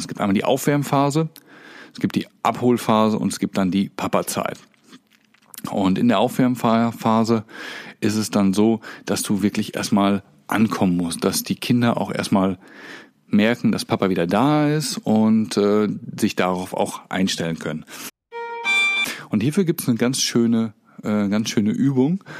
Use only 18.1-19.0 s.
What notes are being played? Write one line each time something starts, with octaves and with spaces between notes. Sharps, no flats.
A#4
G5 D6